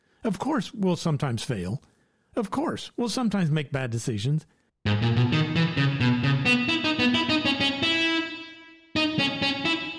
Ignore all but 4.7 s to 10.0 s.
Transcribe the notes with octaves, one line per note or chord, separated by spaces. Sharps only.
G#2
A#2
B2
D#3
E3
C#3
B2
C#3
B3
E4
D#4
B3
E4
D#4
C#4
C#4
E4
D#4
C#4
C#4
E4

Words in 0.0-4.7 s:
Of course, we'll sometimes fail. Of course, we'll sometimes make bad decisions.